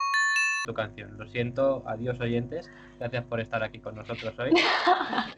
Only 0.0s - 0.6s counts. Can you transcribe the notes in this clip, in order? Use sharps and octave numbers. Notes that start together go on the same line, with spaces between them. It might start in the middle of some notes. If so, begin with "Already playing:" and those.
Already playing: C#6
A6
E7